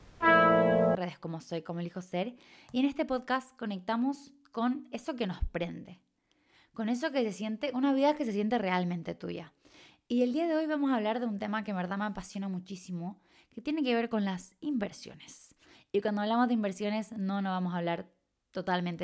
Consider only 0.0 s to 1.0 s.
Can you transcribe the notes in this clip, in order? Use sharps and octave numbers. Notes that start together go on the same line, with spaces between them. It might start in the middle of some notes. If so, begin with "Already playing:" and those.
A#2 F3 A3 E4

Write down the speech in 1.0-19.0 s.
redes como Soy como elijo ser y en este podcast conectamos con eso que nos prende, con eso que se siente, una vida que se siente realmente tuya. Y el día de hoy vamos a hablar de un tema que en verdad me apasiona muchísimo, que tiene que ver con las inversiones. Y cuando hablamos de inversiones no nos vamos a hablar totalmente